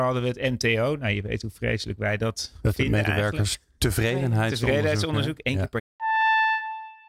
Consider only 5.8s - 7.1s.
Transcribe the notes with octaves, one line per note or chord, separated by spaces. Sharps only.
A5